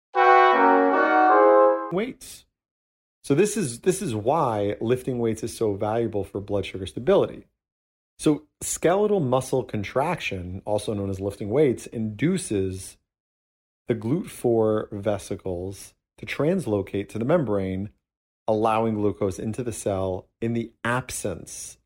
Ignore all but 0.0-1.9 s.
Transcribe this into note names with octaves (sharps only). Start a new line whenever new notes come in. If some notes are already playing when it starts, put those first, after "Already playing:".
F#4 B4 E5 G5
A#3 C#4 F#4 A#4
D#4 F#4 A#4 D5 F#5
E4 G#4 C5